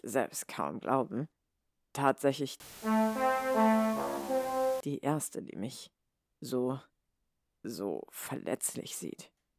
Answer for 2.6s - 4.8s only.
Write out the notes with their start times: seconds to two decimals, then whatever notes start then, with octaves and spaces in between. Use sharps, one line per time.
2.83 A3
3.15 C4
3.54 A3
3.95 C#2
4.29 C4